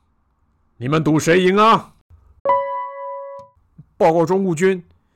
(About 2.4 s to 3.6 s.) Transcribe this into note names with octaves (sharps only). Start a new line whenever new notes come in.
C#5 B5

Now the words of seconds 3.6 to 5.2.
报告中务军，